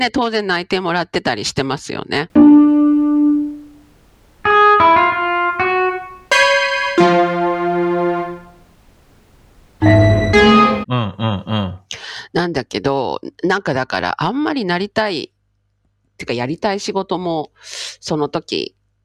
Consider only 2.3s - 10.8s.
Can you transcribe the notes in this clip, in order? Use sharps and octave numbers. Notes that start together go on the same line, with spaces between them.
D4
G#4
E4
F4
F4
F#4
C#5 B5 G6 C7 D#7
F3 F4
G1 F2 G#2 D#4 E5 B6
C#2 G#3 A3 C4 G#4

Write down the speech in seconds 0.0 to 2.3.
ね、当然内定もらってたりしてますよね。